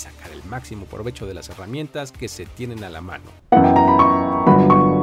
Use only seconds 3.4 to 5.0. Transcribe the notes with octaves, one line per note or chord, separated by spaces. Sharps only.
F#2 E3 B3 F#5
G5
A#5
B5
C#6
G1 G2 D3 F#3 B3 B5
C#6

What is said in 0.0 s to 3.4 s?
sacar el máximo provecho de las herramientas que se tienen a la mano,